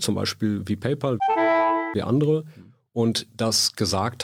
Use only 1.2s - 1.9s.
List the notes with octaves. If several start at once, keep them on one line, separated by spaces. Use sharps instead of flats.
G5
A4
E4